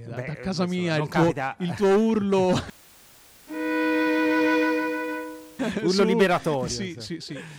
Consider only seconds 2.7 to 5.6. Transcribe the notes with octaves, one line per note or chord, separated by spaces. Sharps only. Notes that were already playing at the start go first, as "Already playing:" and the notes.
D#4 B4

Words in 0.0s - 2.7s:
da, Beh, da casa mia il tuo, il tuo, urlo,